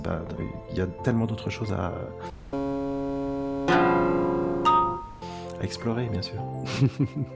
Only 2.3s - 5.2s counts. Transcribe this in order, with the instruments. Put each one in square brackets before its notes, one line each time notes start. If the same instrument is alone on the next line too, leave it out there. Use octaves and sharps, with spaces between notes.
[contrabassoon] C#3
[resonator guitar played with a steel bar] G2 B2 F3
[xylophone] A#5 D#6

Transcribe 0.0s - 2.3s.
Eh Ben, il y a tellement d'autres choses à,